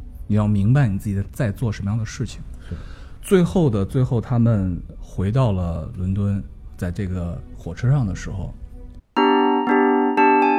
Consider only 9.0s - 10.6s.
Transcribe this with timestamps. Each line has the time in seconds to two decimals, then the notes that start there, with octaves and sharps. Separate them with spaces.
9.17 B3 D4 G4 A#5
9.67 B3 D4 G4
10.17 B3 D4 G4 A5
10.42 G#5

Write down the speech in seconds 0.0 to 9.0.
你要明白你自己在做什么样的事情。最后的最后，他们回到了伦敦，在这个火车上的时候，